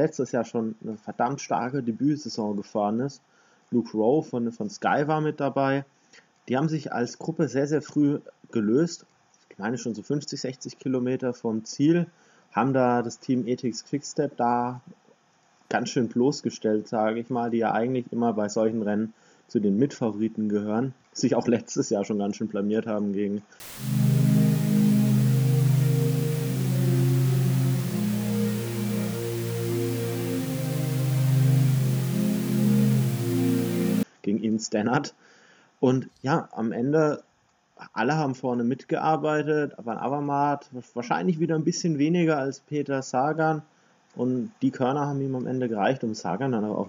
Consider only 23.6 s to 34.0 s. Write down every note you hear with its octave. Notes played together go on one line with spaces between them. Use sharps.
C3 D#3 G#3
C3 D#3 A#3
C3 F3 F#3
A#2 F3 G#3
A#3
A#2 F3
C4
C3 D#3
A#3
C3 F3 G#3
A#3
A#2 F3 C4
A#3
G#3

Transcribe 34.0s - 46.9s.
gegen Ian Stannard. Und ja, am Ende, alle haben vorne mitgearbeitet, Van Avermaet wahrscheinlich wieder ein bisschen weniger als Peter Sagan. Und die Körner haben ihm am Ende gereicht, um Sagan dann auch